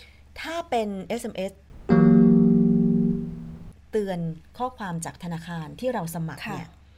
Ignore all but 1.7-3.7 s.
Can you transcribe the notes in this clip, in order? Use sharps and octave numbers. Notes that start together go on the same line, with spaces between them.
E3 F#3 A#3 G4